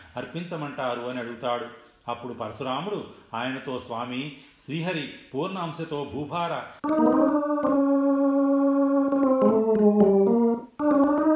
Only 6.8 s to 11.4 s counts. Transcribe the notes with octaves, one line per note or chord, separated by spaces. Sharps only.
D4
D#4
A#3
B3
C4
C#4
D4
C4
C#4
C#4
C4
G#3
A3
G#3
G3
A#3
D4
C#4
D4
D#4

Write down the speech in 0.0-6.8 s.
అర్పించమంటారు? అని అడుగుతాడు. అప్పుడు పరశురాముడు ఆయనతో స్వామి శ్రీహరి పూర్ణాంశతో భూభార